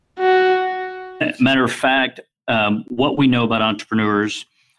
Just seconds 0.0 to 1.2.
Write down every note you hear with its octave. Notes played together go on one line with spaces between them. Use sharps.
F#4